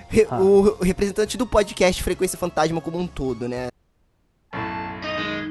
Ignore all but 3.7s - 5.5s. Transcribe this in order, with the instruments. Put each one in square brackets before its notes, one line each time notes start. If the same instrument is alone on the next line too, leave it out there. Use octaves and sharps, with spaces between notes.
[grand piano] B1 F#2 A2 [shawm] A5
[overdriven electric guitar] D#4 [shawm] D#5
[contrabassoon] D#3 [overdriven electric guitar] G#3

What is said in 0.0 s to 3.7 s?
Re, ah. O representante do podcast Frequência Fantasma como um todo, né?